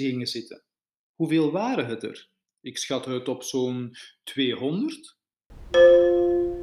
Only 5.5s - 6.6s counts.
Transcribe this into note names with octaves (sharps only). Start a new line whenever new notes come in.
F4 C5